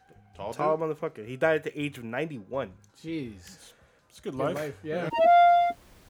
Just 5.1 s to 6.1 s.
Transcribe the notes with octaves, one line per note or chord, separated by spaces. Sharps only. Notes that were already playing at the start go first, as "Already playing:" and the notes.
A#5
E5
F5